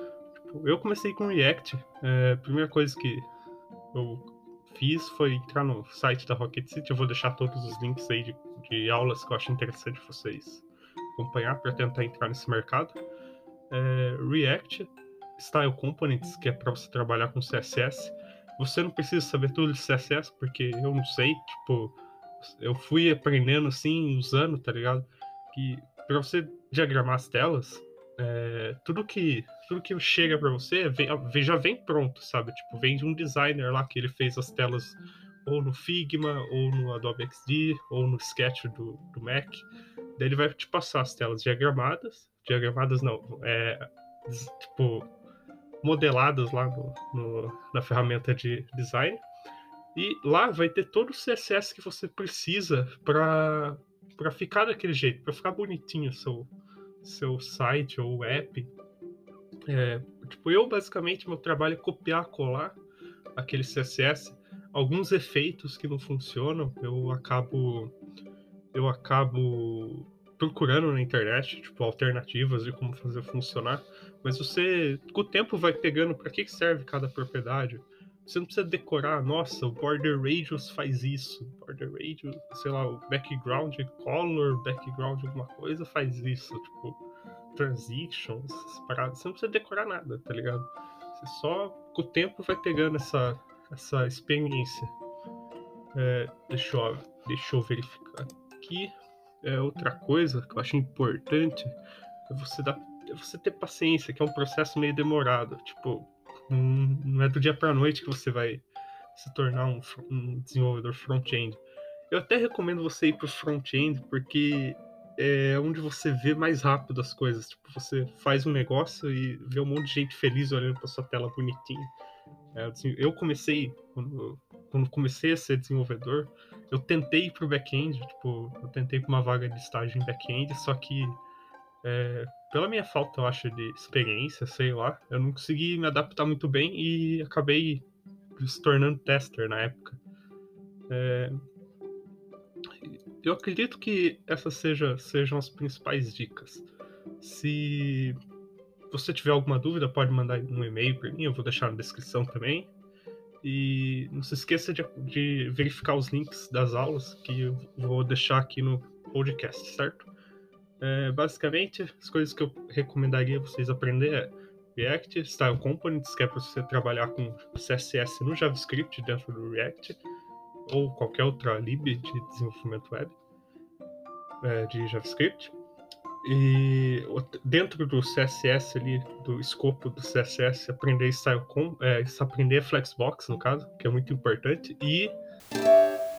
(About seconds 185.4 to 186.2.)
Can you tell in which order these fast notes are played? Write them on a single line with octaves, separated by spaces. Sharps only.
D4 G4 E4 E5 C#5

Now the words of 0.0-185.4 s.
Tipo, eu comecei com React. É, a primeira coisa que eu fiz foi entrar no site da Rocket City. Eu vou deixar todos os links aí de, de aulas que eu acho interessante vocês acompanhar para tentar entrar nesse mercado. É, React, Style Components, que é para você trabalhar com CSS. Você não precisa saber tudo de CSS, porque eu não sei. Tipo, eu fui aprendendo assim, usando, tá ligado? Que para você diagramar as telas, é, tudo que tudo que chega para você vem, já vem pronto, sabe? Tipo, vem de um designer lá que ele fez as telas ou no Figma, ou no Adobe XD, ou no Sketch do, do Mac. Daí ele vai te passar as telas diagramadas, diagramadas não, é, tipo, modeladas lá no, no, na ferramenta de design. E lá vai ter todo o CSS que você precisa para ficar daquele jeito, para ficar bonitinho seu, seu site ou app. É, tipo, eu basicamente meu trabalho é copiar, colar aquele CSS. Alguns efeitos que não funcionam, eu acabo eu acabo procurando na internet, tipo, alternativas de como fazer funcionar, mas você com o tempo vai pegando para que serve cada propriedade. Você não precisa decorar, nossa, o border radius faz isso, border radius, sei lá, o background color, background alguma coisa faz isso, tipo, transitions, essas paradas. Você não precisa decorar nada, tá ligado? Você só, com o tempo, vai pegando essa, essa experiência. É, deixa, eu, deixa eu verificar aqui. É, outra coisa que eu acho importante é você, dar, é você ter paciência, que é um processo meio demorado. Tipo, não, é do dia para noite que você vai se tornar um, um desenvolvedor front-end. Eu até recomendo você ir para o front-end porque é onde você vê mais rápido as coisas. Tipo, você faz um negócio e vê um monte de gente feliz olhando para sua tela bonitinha. É, assim, eu comecei, quando, quando, comecei a ser desenvolvedor, eu tentei pro back-end, tipo, eu tentei para uma vaga de estágio em back-end, só que é, pela minha falta, eu acho, de experiência, sei lá, eu não consegui me adaptar muito bem e acabei se tornando tester na época. É, eu acredito que essas seja, sejam as principais dicas. Se você tiver alguma dúvida, pode mandar um e-mail para mim, eu vou deixar na descrição também. E não se esqueça de, de verificar os links das aulas que eu vou deixar aqui no podcast, certo? É, basicamente, as coisas que eu recomendaria vocês aprender é React, Style Components, que é para você trabalhar com CSS no JavaScript dentro do React, ou qualquer outra lib de desenvolvimento web é, de JavaScript. E dentro do CSS ali, do escopo do CSS, aprender Style Com, é, aprender Flexbox, no caso, que é muito importante, e